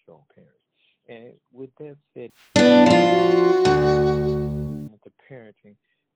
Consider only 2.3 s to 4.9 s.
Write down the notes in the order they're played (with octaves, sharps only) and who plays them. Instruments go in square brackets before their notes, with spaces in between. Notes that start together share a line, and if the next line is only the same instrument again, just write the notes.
[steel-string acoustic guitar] B3 D4 [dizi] E4
[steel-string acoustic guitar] F3 F4
[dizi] F#4
[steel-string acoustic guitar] D2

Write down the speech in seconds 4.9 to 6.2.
into parenting,